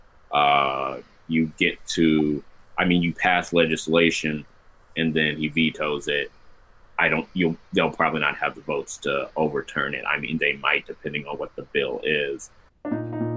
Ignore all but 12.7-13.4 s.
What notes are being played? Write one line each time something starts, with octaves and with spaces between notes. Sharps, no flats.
D4
A#2 D#4
D#4
A#2